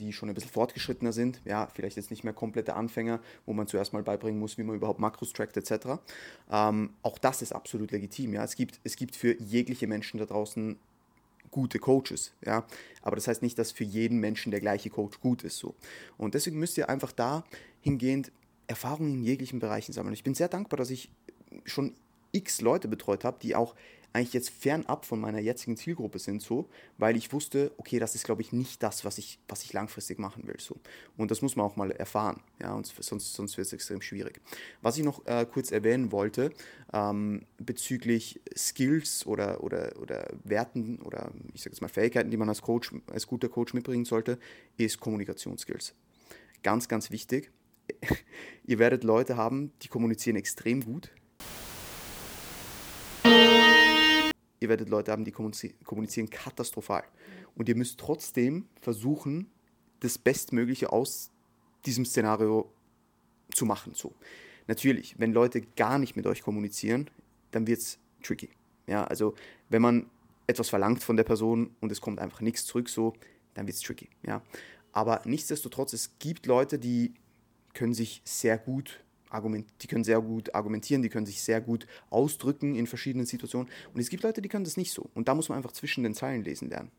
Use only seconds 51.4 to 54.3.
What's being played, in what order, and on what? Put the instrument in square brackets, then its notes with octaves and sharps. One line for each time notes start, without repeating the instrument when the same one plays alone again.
[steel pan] A#3 A4 [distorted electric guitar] D#4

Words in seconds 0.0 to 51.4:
die schon ein bisschen fortgeschrittener sind. Ja, vielleicht jetzt nicht mehr komplette Anfänger, wo man zuerst mal beibringen muss, wie man überhaupt Makros trackt etc. Ähm, auch das ist absolut legitim. Ja, es gibt, es gibt für jegliche Menschen da draußen gute Coaches, ja, aber das heißt nicht, dass für jeden Menschen der gleiche Coach gut ist so. Und deswegen müsst ihr einfach da hingehend Erfahrungen in jeglichen Bereichen sammeln. Ich bin sehr dankbar, dass ich schon x Leute betreut habe, die auch eigentlich jetzt fernab von meiner jetzigen Zielgruppe sind, so, weil ich wusste, okay, das ist, glaube ich, nicht das, was ich, was ich langfristig machen will. So. Und das muss man auch mal erfahren, ja, und sonst, sonst wird es extrem schwierig. Was ich noch äh, kurz erwähnen wollte, ähm, bezüglich Skills oder, oder, oder Werten oder ich sage jetzt mal Fähigkeiten, die man als Coach, als guter Coach mitbringen sollte, ist Kommunikationsskills. Ganz, ganz wichtig. Ihr werdet Leute haben, die kommunizieren extrem gut,